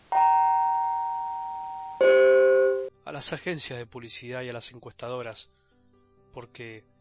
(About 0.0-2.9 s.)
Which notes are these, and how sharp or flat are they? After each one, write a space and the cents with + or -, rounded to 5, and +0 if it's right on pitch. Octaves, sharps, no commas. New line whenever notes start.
G5 -35 A#5 +0
G4 +0 C5 +0